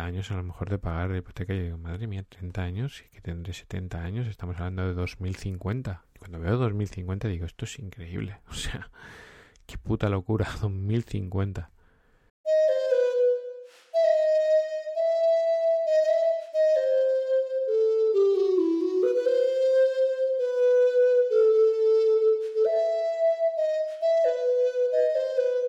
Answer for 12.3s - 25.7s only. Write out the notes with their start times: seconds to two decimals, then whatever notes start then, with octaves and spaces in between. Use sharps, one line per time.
12.46 D#5
12.69 C5
12.91 B4
13.94 E5
14.04 D#5
14.95 E5
15.86 D#5
16.04 D#5
16.08 E5
16.54 D#5
16.76 C5
17.67 A4
18.13 G4
18.35 F#4
18.58 E4
18.81 F#4
19.03 B4
19.15 B4
19.26 C5
20.39 B4
21.30 A4
21.52 A4
22.20 A4
22.55 A4
22.66 E5
23.56 D#5
24.02 E5
24.25 B4
24.92 D#5
25.15 C5
25.37 B4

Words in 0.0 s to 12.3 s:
años a lo mejor de pagar de hipoteca y digo, madre mía, 30 años, y que tendré 70 años, estamos hablando de 2050. Y cuando veo 2050 digo, esto es increíble. O sea, qué puta locura, 2050.